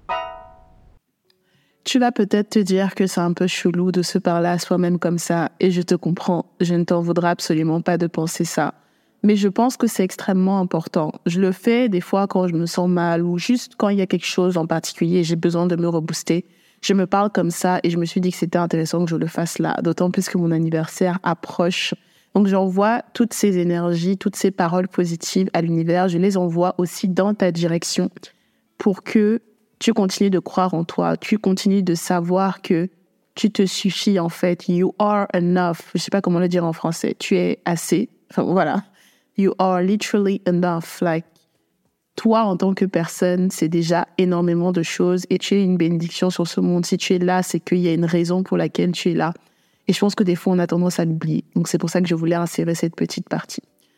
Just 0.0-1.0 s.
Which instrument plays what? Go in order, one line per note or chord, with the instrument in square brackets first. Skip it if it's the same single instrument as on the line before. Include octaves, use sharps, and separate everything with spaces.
[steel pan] E5 F#5 A#5 B5 D#6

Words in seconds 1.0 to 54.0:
Tu vas peut-être te dire que c'est un peu chelou de se parler à soi-même comme ça, et je te comprends, je ne t'en voudrais absolument pas de penser ça. Mais je pense que c'est extrêmement important. Je le fais des fois quand je me sens mal ou juste quand il y a quelque chose en particulier, j'ai besoin de me rebooster. Je me parle comme ça et je me suis dit que c'était intéressant que je le fasse là, d'autant plus que mon anniversaire approche Donc j'envoie toutes ces énergies, toutes ces paroles positives à l'univers, je les envoie aussi dans ta direction pour que tu continues de croire en toi, tu continues de savoir que tu te suffis en fait, you are enough. Je sais pas comment le dire en français, tu es assez. Enfin voilà. You are literally enough. Like toi en tant que personne, c'est déjà énormément de choses et tu es une bénédiction sur ce monde. Si tu es là, c'est qu'il y a une raison pour laquelle tu es là. Et je pense que des fois, on a tendance à l'oublier. Donc c'est pour ça que je voulais insérer cette petite partie.